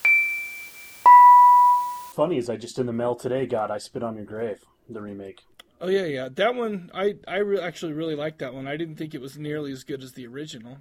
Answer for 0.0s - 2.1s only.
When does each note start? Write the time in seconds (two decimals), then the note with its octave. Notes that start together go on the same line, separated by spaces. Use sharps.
0.05 D7
1.06 B5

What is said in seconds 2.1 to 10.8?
funny is I just in the mail today got "I Spit on Your Grave," the remake. Oh yeah, yeah. That one, I I re- actually really liked that one. I didn't think it was nearly as good as the original,